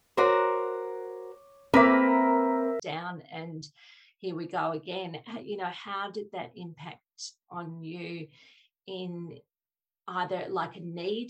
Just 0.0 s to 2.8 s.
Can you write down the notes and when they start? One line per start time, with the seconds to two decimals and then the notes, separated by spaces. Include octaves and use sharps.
0.17 F#4 A#4 C5 C#5 D6
1.74 A#3 C4 A#4 B4 E5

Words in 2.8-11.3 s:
down and here we go again you know how did that impact on you in either like a need